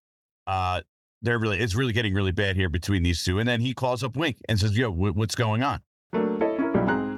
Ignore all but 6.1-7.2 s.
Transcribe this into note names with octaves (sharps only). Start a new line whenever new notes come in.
F#3 A3 A#3 D4
E4 A4 C#5 D#5
C#4 E4 A#4
B1 F#3 G3 E4
G#2 C4 G#4 A#5 F#6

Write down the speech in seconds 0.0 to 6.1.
uh, they're really it's really getting really bad here between these two," and then he calls up Wink and says, "Yo, w- what's going on?"